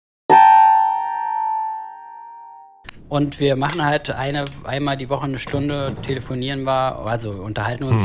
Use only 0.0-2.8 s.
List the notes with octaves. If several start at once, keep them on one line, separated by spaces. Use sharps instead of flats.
G5 A5 A#5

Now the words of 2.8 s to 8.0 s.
Und wir machen halt eine, einmal die Woche eine Stunde, telefonieren wir, also unterhalten uns